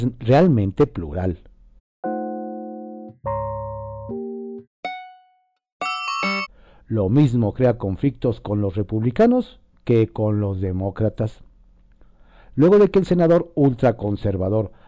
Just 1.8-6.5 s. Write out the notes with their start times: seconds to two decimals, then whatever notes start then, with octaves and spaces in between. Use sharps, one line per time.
2.04 A3 D#4 F4 C5 F#5
3.24 C#2 G#2 C#5 A#5 C6
4.09 A#3 G4
4.85 F#5
5.81 F#5 D6 E6
6.08 C#6
6.23 G3 C#7